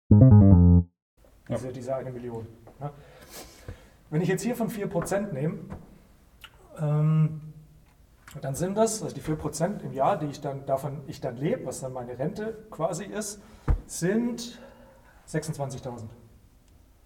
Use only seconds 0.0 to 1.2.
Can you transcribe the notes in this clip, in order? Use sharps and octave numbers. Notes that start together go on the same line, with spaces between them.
G#2
C3
G#2
G2
F2